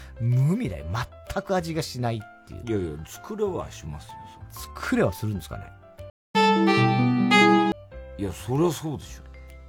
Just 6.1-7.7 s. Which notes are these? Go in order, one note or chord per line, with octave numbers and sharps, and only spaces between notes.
G3 A4
E4
G4
B2
B3
G3
G#4
E4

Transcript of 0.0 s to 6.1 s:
無味だよ。全く味がしないっていう。いやいや、作れはしますよ、作れはするんですかね。